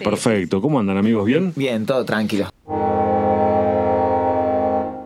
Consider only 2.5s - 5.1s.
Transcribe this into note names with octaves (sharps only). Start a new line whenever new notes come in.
F2 G#2 D#3